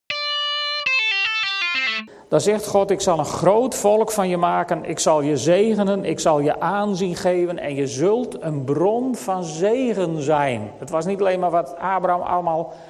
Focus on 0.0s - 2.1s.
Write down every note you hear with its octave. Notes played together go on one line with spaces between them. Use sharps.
D5
C5
A4
G4
A4
G4
F4
C4
A3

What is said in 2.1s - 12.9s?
daar zegt God: Ik zal een groot volk van je maken, ik zal je zegenen, ik zal je aanzien geven en je zult een bron van zegen zijn. Het was niet alleen maar wat Abraham allemaal